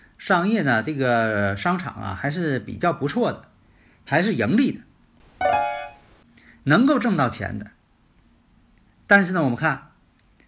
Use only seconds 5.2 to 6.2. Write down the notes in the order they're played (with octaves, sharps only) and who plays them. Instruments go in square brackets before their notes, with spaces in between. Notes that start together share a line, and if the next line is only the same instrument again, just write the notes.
[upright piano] F#5
D5
F5
G#5